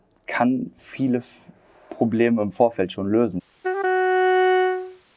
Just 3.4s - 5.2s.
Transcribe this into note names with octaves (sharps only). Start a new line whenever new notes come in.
F#4
G4
F#4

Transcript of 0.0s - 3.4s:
kann viele Probleme im Vorfeld schon lösen.